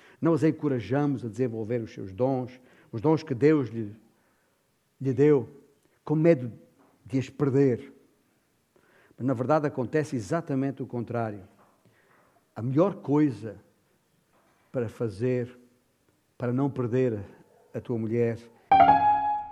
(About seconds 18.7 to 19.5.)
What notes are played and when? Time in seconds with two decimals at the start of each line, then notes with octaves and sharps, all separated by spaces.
18.71 G5
18.80 F5
18.88 G#5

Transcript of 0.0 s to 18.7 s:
Não as encorajamos a desenvolver os seus dons, os dons que Deus lhe, lhe deu, com medo de as perder. Mas na verdade acontece exatamente o contrário. A melhor coisa para fazer, para não perder a tua mulher,